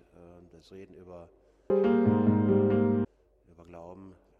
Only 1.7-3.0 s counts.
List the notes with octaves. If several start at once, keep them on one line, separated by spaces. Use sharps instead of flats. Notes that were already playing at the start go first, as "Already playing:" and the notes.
Already playing: G3 G#4 C5
A#3
G#2
G#2
G3
A#3